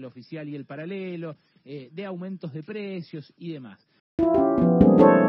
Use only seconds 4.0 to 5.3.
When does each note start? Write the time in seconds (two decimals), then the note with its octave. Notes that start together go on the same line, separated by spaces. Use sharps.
4.19 E4 F4
4.34 C#4 G4
4.58 F3 B3
4.81 G3 G#3 A#3 C4 D4 G#4
4.98 D4 E4 A4 C5 C#5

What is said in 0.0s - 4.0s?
el oficial y el paralelo, de aumentos de precios y demás.